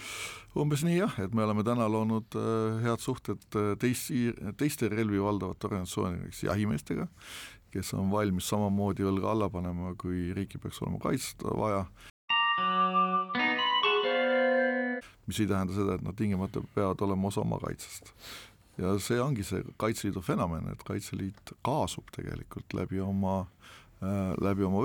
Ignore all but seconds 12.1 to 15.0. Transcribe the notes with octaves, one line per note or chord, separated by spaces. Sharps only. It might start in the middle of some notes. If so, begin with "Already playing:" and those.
A#5 D6
F#3
B3 D#4
B5 C6
F#4 G#4 A5 C#6
B3 C5 D5 F5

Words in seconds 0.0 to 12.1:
umbes nii jah, et me oleme täna loonud äh, head suhted äh, teisi, teiste relvi valdavate organisatsioonidega, näiteks jahimeestega, kes on valmis samamoodi õlga alla panema, kui riiki peaks olema kaitsta vaja,